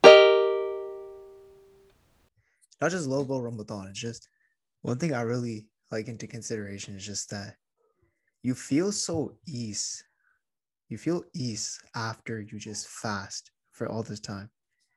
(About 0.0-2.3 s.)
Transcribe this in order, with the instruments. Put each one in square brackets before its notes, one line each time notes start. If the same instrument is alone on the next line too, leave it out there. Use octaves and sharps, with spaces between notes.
[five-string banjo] G4 A#4 D#5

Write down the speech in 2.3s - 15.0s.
not just low about Ramadan, it's just one thing I really like into consideration is just that you feel so ease. You feel ease after you just fast for all this time.